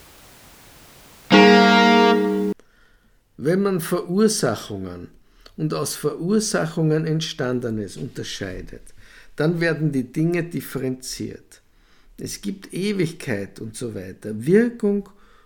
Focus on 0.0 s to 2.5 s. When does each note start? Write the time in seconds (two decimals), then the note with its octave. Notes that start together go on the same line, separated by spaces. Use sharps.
1.32 G3 A#3 D#4 G#4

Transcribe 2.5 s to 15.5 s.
Wenn man Verursachungen und aus Verursachungen entstandenes unterscheidet, dann werden die Dinge differenziert. Es gibt Ewigkeit und so weiter, Wirkung